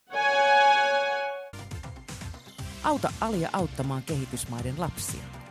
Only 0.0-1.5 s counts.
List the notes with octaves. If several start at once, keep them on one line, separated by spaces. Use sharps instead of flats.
C#5 F#5 G#5